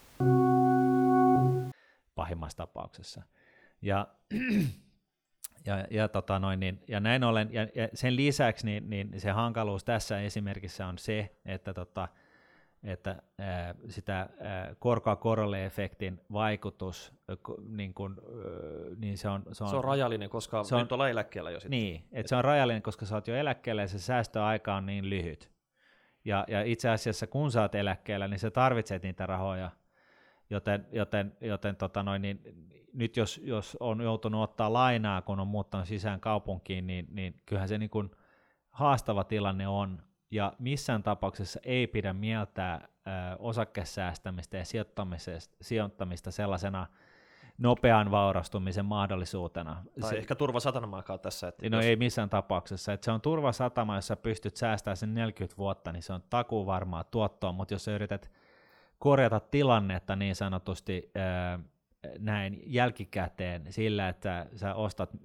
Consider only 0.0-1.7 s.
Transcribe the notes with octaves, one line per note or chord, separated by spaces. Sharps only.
C3 F#4